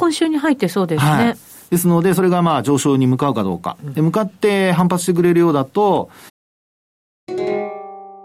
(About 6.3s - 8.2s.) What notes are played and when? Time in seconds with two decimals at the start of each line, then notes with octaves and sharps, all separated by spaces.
7.28 F#4
7.38 G#3
7.47 G3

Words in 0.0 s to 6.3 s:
今週に入ってそうですね。はいですので、それがまあ上昇に向かうかどうか。で、向かって反発してくれるようだと、